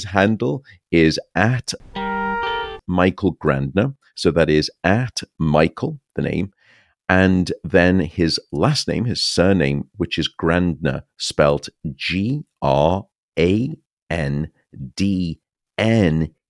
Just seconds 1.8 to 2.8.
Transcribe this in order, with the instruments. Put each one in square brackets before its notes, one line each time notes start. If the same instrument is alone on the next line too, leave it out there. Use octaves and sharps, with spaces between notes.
[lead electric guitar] G3 [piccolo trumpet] A#4
[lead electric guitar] G4 A4